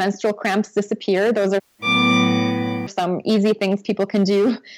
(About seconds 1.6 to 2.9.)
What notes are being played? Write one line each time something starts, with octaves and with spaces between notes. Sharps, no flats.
A2 F#3 B3 D6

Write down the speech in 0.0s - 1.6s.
menstrual cramps disappear. Those are